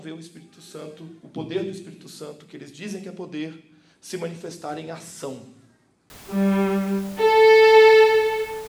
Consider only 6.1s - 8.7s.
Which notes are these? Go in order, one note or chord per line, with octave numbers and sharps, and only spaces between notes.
G3
A4